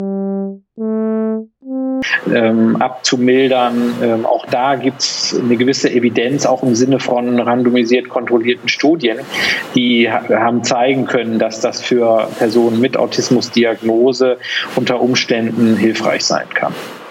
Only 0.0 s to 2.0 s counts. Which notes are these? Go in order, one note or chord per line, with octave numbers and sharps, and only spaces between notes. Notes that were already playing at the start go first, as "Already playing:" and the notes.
Already playing: G3
A3
C4